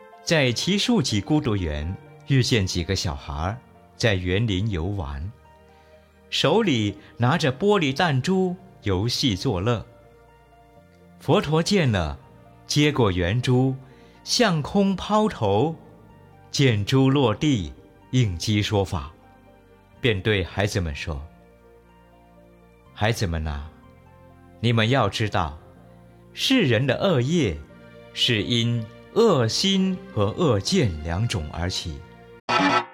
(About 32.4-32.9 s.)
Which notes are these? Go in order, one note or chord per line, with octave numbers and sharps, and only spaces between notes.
A#2
F#2
A#2